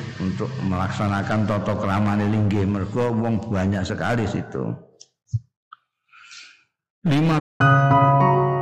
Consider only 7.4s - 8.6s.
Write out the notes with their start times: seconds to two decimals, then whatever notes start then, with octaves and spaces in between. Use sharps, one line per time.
7.60 C#3 D#6 F#6
7.91 C#3 B5 D#6
8.20 F#3 A#5 C#6